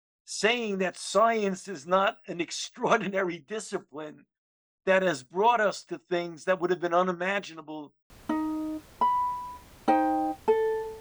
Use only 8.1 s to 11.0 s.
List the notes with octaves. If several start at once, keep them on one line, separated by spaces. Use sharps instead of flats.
D#4
B5
D#4 C5 G5
A4